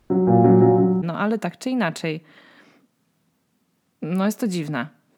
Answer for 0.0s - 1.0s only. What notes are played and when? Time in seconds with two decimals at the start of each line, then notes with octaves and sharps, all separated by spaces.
0.10 F#3
0.27 A#2
0.44 F#3
0.61 F#3
0.78 F#3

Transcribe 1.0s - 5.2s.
No ale tak czy inaczej. No jest to dziwne.